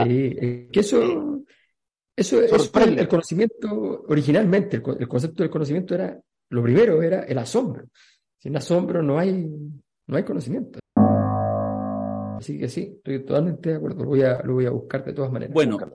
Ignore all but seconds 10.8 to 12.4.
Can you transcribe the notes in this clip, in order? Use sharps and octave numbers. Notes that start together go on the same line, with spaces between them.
G#1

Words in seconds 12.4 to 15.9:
Así que sí, estoy totalmente de acuerdo. Lo voy a, lo voy a buscar de todas maneras. Bueno,